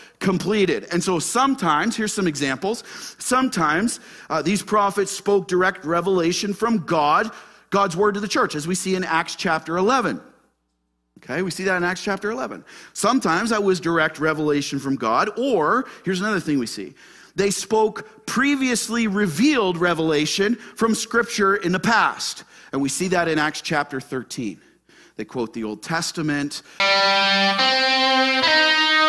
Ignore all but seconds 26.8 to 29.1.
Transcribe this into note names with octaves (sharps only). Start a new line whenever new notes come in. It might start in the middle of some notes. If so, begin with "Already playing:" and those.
Already playing: G3
C4
E4
D#4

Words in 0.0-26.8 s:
completed. And so sometimes, here's some examples. Sometimes uh, these prophets spoke direct revelation from God, God's word to the church, as we see in Acts chapter 11. Okay, we see that in Acts chapter 11. Sometimes that was direct revelation from God, or here's another thing we see they spoke previously revealed revelation from Scripture in the past. And we see that in Acts chapter 13. They quote the Old Testament,